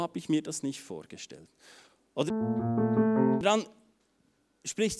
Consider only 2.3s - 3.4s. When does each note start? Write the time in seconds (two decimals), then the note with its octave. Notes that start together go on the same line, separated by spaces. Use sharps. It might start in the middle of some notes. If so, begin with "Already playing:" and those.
Already playing: A3
2.40 A#2
2.59 A#2
2.77 A3
2.97 A3
3.16 C3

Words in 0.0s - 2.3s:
habe ich mir das nicht vorgestellt. Oder